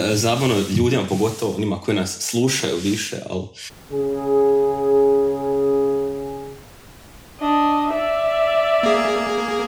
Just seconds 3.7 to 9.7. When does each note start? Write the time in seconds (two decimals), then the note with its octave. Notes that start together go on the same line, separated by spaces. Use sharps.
3.91 C#3 G#4
7.40 D4 D#5
7.90 D5 E5
8.83 A#3 G#4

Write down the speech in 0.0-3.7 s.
zabavno ljudima, pogotovo onima koji nas slušaju više, ali